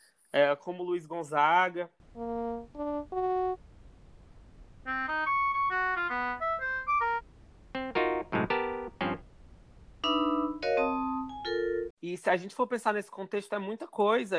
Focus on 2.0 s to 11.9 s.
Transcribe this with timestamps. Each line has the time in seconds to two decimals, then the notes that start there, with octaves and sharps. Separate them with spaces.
2.16 A#3
2.76 D4
3.12 F#4
4.86 C4
5.08 D#4
5.26 C#6
5.54 C#6
5.71 F#4
5.96 F4
6.10 B3
6.41 E5
6.60 C5
6.88 D6
7.01 A#4
7.75 C4
7.95 D#4 F4 F#4 A#4
8.32 F#2 A2 C3 G#3
8.50 B3 G4 A#4 A5
9.01 G2 F3 C4 C#4
10.04 D4 D#4 B4 E5 B5 E6
10.62 F#4 A#4 C#5 D#5 F5
10.77 C4 A5 D#6
11.29 G#5
11.45 F4 A4 A#4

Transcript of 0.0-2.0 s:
é, como Luiz Gonzaga.